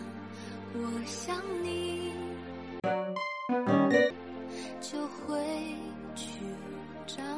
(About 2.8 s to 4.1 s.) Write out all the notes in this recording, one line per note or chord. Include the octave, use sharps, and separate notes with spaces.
F#3 D5
C6
B3
D#3 G3 C#4
B3 D5 A#6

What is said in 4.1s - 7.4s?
就会去找